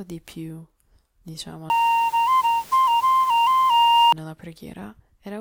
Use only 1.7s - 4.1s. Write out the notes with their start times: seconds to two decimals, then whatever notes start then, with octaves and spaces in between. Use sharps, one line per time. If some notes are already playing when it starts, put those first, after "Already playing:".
Already playing: A#5
2.13 A#5
2.27 C6
2.43 A#5
2.72 C6
2.88 A#5
3.02 C6
3.25 C6
3.30 A#5
3.47 C6
3.70 A#5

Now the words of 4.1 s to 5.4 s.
nella preghiera, era